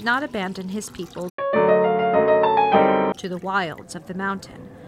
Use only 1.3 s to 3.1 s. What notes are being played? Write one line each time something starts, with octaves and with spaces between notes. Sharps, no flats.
C#5
F#2 D3 F#3 A3 D5
D#5
F5
F5
F#2 D3 F#3 A3 D#5
D#5
A5
G#5
F#2 D3 G3 C4 D#4 G5